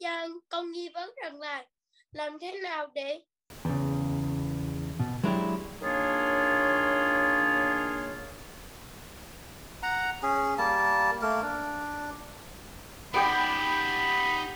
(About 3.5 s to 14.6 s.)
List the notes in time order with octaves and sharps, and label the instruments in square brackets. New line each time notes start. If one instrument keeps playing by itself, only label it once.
[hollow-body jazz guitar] E2 C#3
B2
F#3 G#3 D4 E4 F#4 G4
[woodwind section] D#3 A#3 D4 F4 G#4 C#5
[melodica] F#5 A#5
C#4 G#4
G3 A#3 A5
A3 A#3 A#4
D4
[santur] B3 G4 G5 [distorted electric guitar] D#4 D5 [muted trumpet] B5